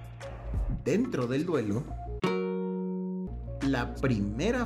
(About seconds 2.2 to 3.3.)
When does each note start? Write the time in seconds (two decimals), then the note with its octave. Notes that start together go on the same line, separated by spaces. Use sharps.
2.24 F#3 A#4